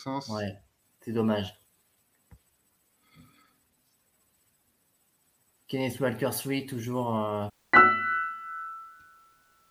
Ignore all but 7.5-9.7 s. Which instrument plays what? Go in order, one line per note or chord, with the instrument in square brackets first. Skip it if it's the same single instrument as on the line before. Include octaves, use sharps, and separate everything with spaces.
[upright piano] E6 F#6 B6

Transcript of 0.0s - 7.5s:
sens? Ouais, c'est dommage. Kenneth Walker 3, toujours euh,